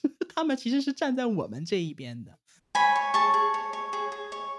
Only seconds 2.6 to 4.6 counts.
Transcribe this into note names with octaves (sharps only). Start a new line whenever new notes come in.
C#5 G#5 B5
C#5
G#4 A5 C#6
G#4
C#5
C#5
G#4
G#4
C#5